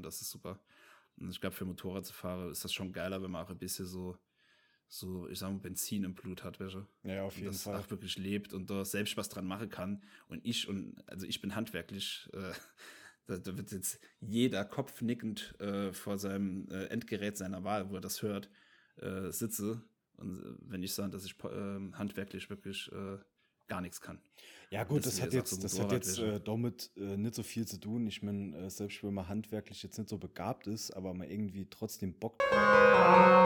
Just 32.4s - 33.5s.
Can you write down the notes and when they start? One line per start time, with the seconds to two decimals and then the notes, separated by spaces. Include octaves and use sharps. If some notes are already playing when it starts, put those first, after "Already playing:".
Already playing: C5 C#5
32.52 G#3 C5
32.73 B4
32.94 F#3 C5
33.02 F3
33.11 F#3 C5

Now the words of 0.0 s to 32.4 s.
das ist super. Und ich glaube, für Motorradfahrer ist das schon geiler, wenn man auch ein bisschen so, so, ich sag mal, Benzin im Blut hat, welche. Ja, auf jeden und das Fall. auch wirklich lebt und da selbst was dran machen kann. Und ich, und, also ich bin handwerklich, äh, da, da wird jetzt jeder kopfnickend äh, vor seinem äh, Endgerät seiner Wahl, wo er das hört, äh, sitze. Und äh, wenn ich sage, dass ich äh, handwerklich wirklich äh, gar nichts kann. Ja gut, das, das hat jetzt, so das hat jetzt äh, damit äh, nicht so viel zu tun. Ich meine, äh, selbst wenn man handwerklich jetzt nicht so begabt ist, aber man irgendwie trotzdem Bock